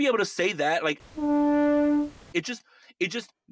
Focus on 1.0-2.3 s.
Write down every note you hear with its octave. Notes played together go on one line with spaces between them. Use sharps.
D4